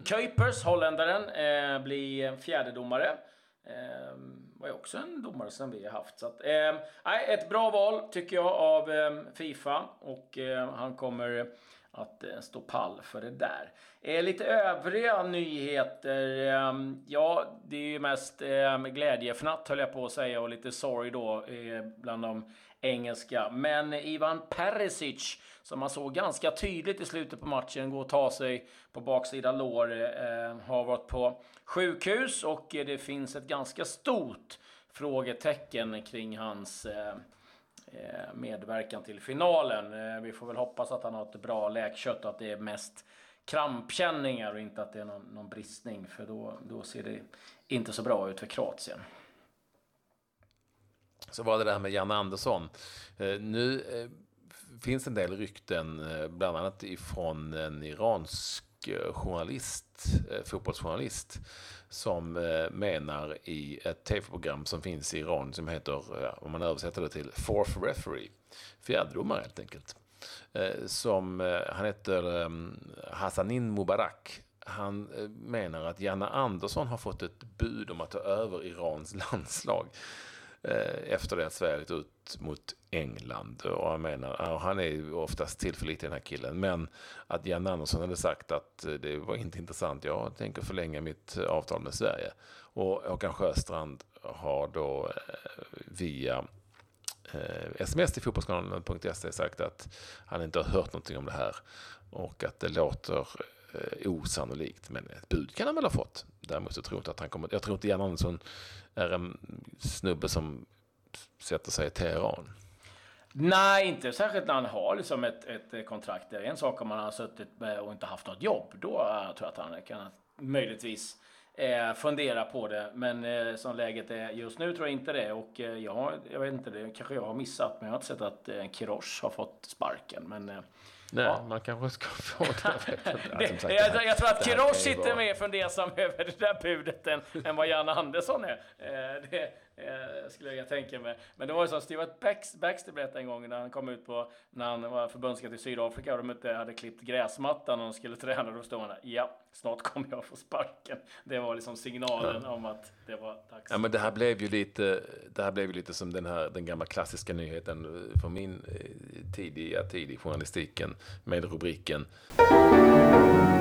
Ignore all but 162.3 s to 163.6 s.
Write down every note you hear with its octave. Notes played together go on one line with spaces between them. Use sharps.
A#4
E2 E4 G4
A#3 D4 F#4
D3 D4
F#2 F#4 A#4
F#3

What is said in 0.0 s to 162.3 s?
Kuipers, holländaren, eh, blir fjärdedomare. Eh, var ju också en domare som vi har haft. Så att, eh, ett bra val tycker jag av eh, Fifa. Och eh, han kommer att eh, stå pall för det där. Eh, lite övriga nyheter. Eh, ja, det är ju mest eh, glädjefnatt höll jag på att säga och lite sorg då eh, bland de engelska. Men Ivan Perisic, som man såg ganska tydligt i slutet på matchen, gå och ta sig på baksida lår, eh, har varit på sjukhus och eh, det finns ett ganska stort frågetecken kring hans Eh, Eh, medverkan till finalen. Eh, vi får väl hoppas att han har ett bra läkkött och att det är mest krampkänningar och inte att det är någon, någon bristning. För då, då ser det inte så bra ut för Kroatien. Så var det det här med Janne Andersson. Eh, nu finns en del rykten, bland annat ifrån en iransk journalist, eh, fotbollsjournalist, som eh, menar i ett tv-program som finns i Iran som heter, eh, om man översätter det till Fourth Referee, fjärdedomare helt enkelt. Som, han heter ehm, Hassanin Mubarak. Han menar att Janne Andersson har fått ett bud om att ta över Irans landslag Eh, efter det att Sverige gått ut mot England. Och han menar, han är ju oftast tillförlitlig den här killen. Men att Jan Andersson hade sagt att eh, det var inte intressant. Jag tänker förlänga mitt eh, avtal med Sverige. Och Håkan Sjöstrand har då via sms till fotbollskanalen.se sagt att han inte har hört någonting om det här. Och att det låter eh, osannolikt. Men ett bud kan han väl ha fått. Däremot så tror jag inte att han kommer... Jag tror inte Jan Andersson är en snubbe som sätter sig i Teheran? Nej, inte särskilt när han har liksom ett, ett eh, kontrakt. Det är en sak om han har suttit och inte haft något jobb. Då eh, tror jag att han kan möjligtvis eh, fundera på det. Men eh, som läget är just nu tror jag inte det. Och eh, jag, jag vet inte, det kanske jag har missat. Men jag har inte sett att eh, Kirosh har fått sparken. Men eh, Nej, ja. man kanske ska få det. det sagt, jag, jag, tror att Kirosh sitter mer fundersam över det där budet än, än vad Jan Andersson är. Eh, det, Eh, skulle jag tänka mig. Men det var ju så Stuart Baxter berättade en gång när han kom ut på, när han var förbundskapten i Sydafrika och de inte hade klippt gräsmattan och de skulle träna. Då stod han där, ja, snart kommer jag få sparken. Det var liksom signalen ja. om att det var dags. Ja, men det här blev ju lite, det här blev ju lite som den här, den gamla klassiska nyheten från min eh, tidiga tid i journalistiken med rubriken